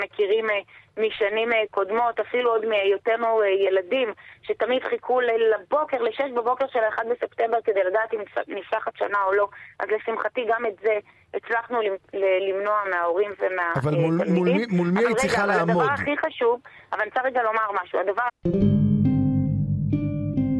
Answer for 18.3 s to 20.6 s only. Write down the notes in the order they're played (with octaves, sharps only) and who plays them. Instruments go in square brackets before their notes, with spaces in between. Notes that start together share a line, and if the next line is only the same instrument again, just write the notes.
[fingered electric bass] F3
G3
G#1 G2 D3 G#3
C4
D4
C4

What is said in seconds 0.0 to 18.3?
מכירים אה, משנים אה, קודמות, אפילו עוד מהיותנו אה, ילדים, שתמיד חיכו לבוקר, לשש בבוקר של ה-1 בספטמבר כדי לדעת אם נפ- נפתחת שנה או לא. אז לשמחתי גם את זה הצלחנו למנוע מההורים ומהתלמידים. אבל מול- מול מול מי היית צריכה אבל לעמוד? הדבר הכי חשוב, אבל אני רוצה רגע לומר משהו, הדבר